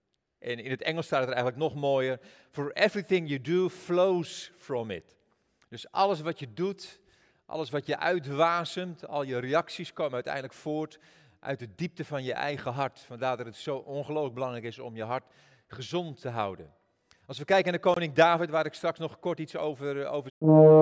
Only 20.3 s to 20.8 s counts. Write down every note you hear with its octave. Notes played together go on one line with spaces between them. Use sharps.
D#3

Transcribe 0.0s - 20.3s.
En in het Engels staat het er eigenlijk nog mooier. For everything you do flows from it. Dus alles wat je doet, alles wat je uitwasemt, al je reacties komen uiteindelijk voort uit de diepte van je eigen hart. Vandaar dat het zo ongelooflijk belangrijk is om je hart gezond te houden. Als we kijken naar koning David, waar ik straks nog kort iets over, eh, over